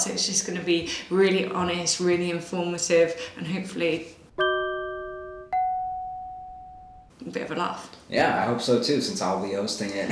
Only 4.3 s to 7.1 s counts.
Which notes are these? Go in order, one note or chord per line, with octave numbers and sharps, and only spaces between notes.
F#4 D#5 D6 G6 G7
F#5